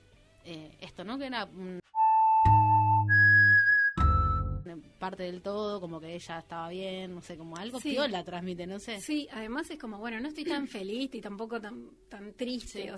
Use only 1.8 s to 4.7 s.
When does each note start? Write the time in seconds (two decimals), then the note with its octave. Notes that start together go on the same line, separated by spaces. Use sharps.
1.95 A5
2.45 G#2
3.08 G#6
3.97 F#1 D2 E6